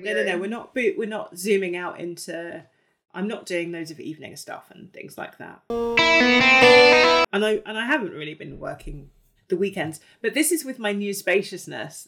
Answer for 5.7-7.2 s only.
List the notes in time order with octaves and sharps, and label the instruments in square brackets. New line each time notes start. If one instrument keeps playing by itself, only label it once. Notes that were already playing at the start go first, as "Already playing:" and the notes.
Already playing: [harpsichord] A#3
[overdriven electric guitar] E4
B3
C4
[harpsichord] B3 [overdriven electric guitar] D4
[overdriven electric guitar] D#4
E4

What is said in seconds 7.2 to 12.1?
And I and I haven't really been working the weekends. But this is with my new spaciousness.